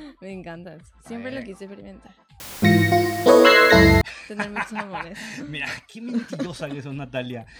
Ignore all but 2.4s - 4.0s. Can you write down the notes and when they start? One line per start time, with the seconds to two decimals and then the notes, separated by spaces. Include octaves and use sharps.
2.62 G#2 E3 F4 A#6 C#7
2.92 F4
3.26 B3 E4 A4 B4 C#5 D#5
3.44 C6 E6 F#6 G#6 A#6 C7
3.70 C#2 F#2 E4 A4 A#6 C7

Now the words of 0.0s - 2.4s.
Me encanta eso. Siempre lo quise experimentar.